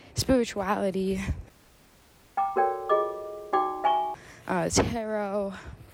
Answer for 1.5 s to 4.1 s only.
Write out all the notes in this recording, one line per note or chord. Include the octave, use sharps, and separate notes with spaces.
G5 A#5 D6
F#4 A4 A#4 C#5 D5 G5
F4 G#4 D#5 D6
D#4 F#4 D5 G5 D6
E5 G#5 A#5 C#6